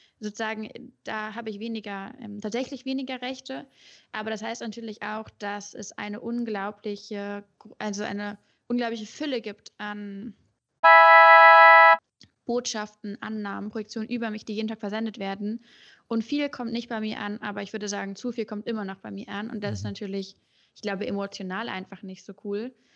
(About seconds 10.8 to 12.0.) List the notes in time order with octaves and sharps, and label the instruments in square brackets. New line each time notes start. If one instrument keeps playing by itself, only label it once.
[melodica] E5 G#5 B5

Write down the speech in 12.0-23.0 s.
Botschaften, Annahmen, Projektionen über mich, die jeden Tag versendet werden. Und viel kommt nicht bei mir an, aber ich würde sagen, zu viel kommt immer noch bei mir an. Und das ist mhm. natürlich, ich glaube, emotional einfach nicht so cool.